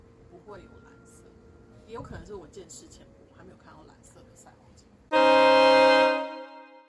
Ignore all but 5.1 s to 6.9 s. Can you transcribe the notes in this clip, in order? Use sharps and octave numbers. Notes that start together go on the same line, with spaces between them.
C#4 D#4 C5